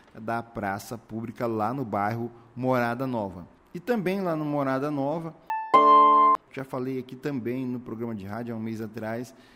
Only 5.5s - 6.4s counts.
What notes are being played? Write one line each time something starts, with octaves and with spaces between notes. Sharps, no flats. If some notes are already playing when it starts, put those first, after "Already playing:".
Already playing: A5
A3 D4 C6